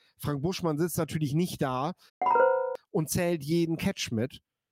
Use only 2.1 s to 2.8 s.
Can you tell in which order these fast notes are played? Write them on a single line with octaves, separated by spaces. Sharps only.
F#5 B5 A#5 B4 C5